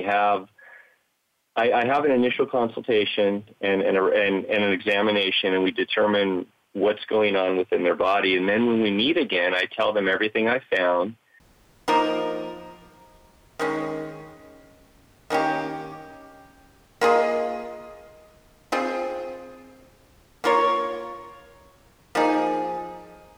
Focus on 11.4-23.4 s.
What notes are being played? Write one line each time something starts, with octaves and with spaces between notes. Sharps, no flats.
F3 A#3 D#4 A#4
D#3 G#3 C#4
D#3 A#3 C#4 G4
A#3 F4 G#4 D#5
C4 F4 G#4
A#3 F4 A#4 C#5
F3 A#3 D#4 G#4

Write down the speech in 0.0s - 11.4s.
have I, I have an initial consultation and and, a, and and an examination and we determine what's going on within their body. And then when we meet again I tell them everything I found